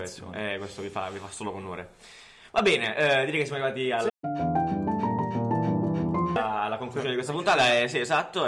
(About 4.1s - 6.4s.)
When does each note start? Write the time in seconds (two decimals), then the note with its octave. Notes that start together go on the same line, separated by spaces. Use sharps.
4.23 D3 F5
4.39 E2 F5
4.55 E3 G5
4.71 G2
4.87 A3 A5
5.03 A#2 A#5
5.19 G3 A#5
5.35 A#2
5.51 E3 A5
5.67 G2
5.83 E3
5.98 E2
6.14 F3 C6